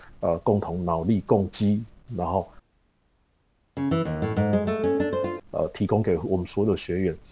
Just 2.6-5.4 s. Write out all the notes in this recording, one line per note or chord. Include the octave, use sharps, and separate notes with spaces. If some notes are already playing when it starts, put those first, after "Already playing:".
C#3
E3
D#2
A2
G#2
G#3
A3
C#4
D4
C5
F4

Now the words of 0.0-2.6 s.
呃共同脑力共击，然后。